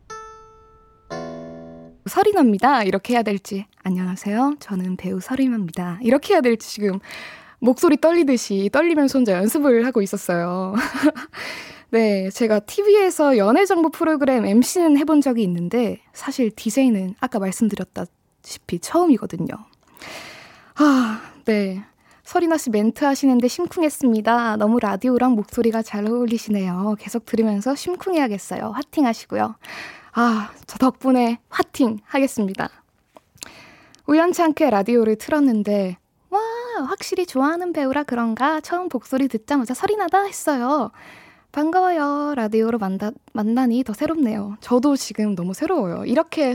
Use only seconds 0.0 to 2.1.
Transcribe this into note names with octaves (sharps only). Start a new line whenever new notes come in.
A4
E2 F4 F#4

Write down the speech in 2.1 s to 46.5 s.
설인아입니다. 이렇게 해야 될지, 안녕하세요. 저는 배우 설인아입니다. 이렇게 해야 될지 지금 목소리 떨리듯이 떨리면서 혼자 연습을 하고 있었어요. 네, 제가 TV에서 연예정보 프로그램 MC는 해본 적이 있는데, 사실 DJ는 아까 말씀드렸다시피 처음이거든요. 아, 네. 서리나 씨 멘트 하시는데 심쿵했습니다. 너무 라디오랑 목소리가 잘 어울리시네요. 계속 들으면서 심쿵해야겠어요. 화팅 하시고요. 아, 저 덕분에 화팅 하겠습니다. 우연치 않게 라디오를 틀었는데, 와, 확실히 좋아하는 배우라 그런가? 처음 목소리 듣자마자 서리나다 했어요. 반가워요. 라디오로 만나, 만나니 더 새롭네요. 저도 지금 너무 새로워요. 이렇게